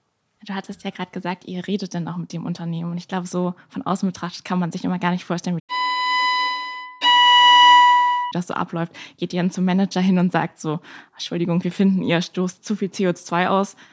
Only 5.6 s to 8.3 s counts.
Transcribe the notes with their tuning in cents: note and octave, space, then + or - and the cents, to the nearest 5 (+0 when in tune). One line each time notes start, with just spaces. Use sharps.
B5 +20
B5 -15